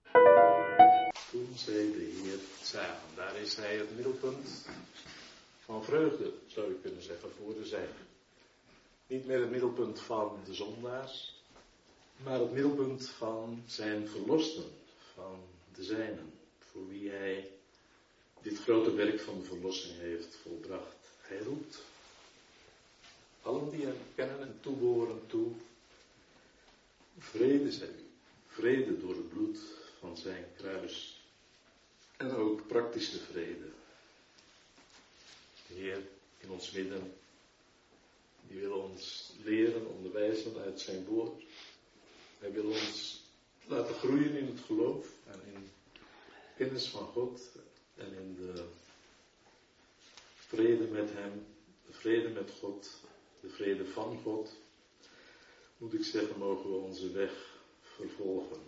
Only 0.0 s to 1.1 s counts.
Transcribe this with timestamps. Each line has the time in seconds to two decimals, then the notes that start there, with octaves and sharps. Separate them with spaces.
0.15 B4
0.26 D5
0.37 F5
0.79 F#5